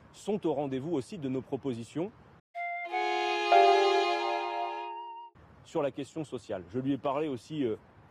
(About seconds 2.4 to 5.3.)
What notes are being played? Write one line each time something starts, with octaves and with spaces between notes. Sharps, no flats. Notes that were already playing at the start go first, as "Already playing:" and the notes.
F5
F4 G#4 F#5
G4 D5 F5 G5
A#5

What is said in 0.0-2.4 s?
sont au rendez-vous aussi de nos propositions